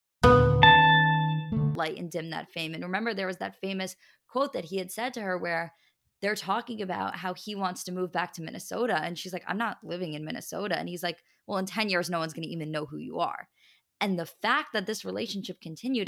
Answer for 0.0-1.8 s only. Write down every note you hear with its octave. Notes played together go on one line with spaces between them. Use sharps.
D#2 A#2 D3 B3
D#3 C#4 A5
D3 A3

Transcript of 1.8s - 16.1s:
light and dim that fame. And remember, there was that famous quote that he had said to her where they're talking about how he wants to move back to Minnesota. And she's like, I'm not living in Minnesota. And he's like, Well, in 10 years, no one's going to even know who you are. And the fact that this relationship continued